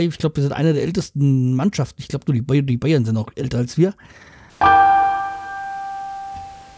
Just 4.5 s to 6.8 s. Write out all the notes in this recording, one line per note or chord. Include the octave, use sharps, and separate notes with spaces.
G5 D6 G6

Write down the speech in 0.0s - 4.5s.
Ich glaube, wir sind eine der ältesten Mannschaften. Ich glaube, nur die, Bayern, die Bayern sind noch älter als wir.